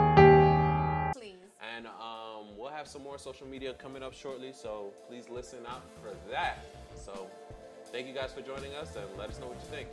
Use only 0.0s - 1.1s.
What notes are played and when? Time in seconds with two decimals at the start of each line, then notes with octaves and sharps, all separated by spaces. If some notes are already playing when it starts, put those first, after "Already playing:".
Already playing: D#2 G#4
0.17 D#2 G4